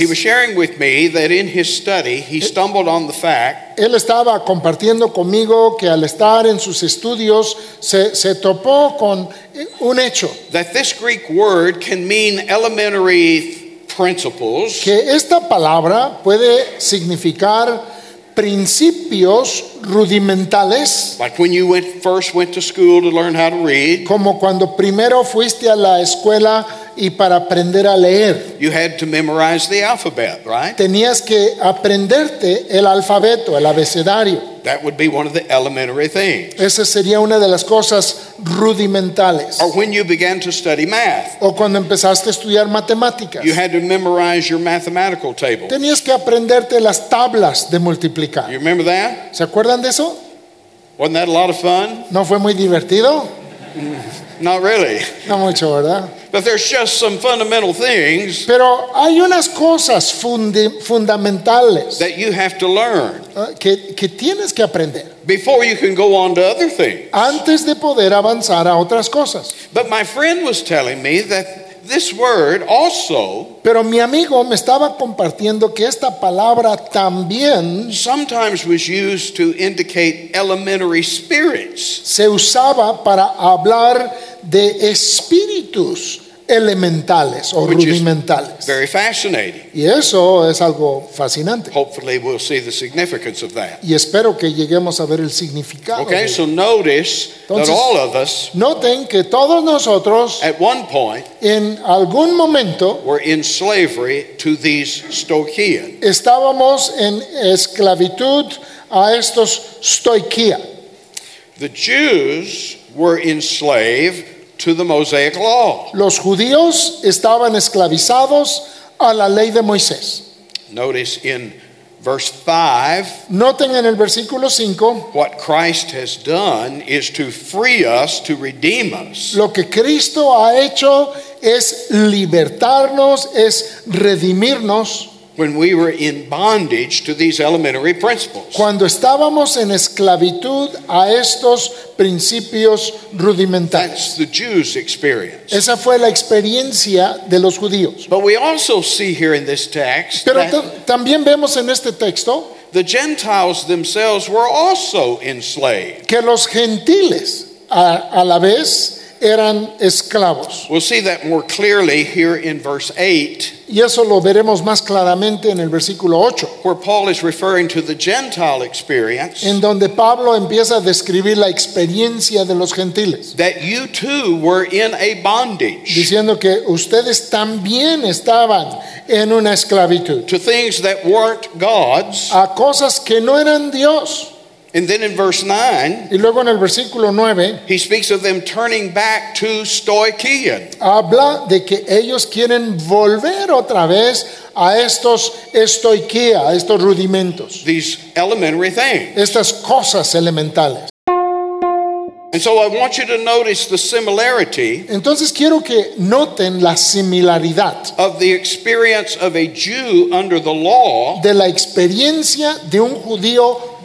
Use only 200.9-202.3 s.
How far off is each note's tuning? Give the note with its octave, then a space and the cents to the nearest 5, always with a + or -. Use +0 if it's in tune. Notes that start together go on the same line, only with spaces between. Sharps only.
F4 +35
F4 +15